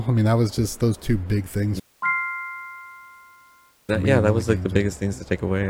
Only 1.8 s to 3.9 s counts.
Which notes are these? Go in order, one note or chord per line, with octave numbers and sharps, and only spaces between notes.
C6 F6 B6 C7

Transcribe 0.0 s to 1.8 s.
I mean, that was just those two big things.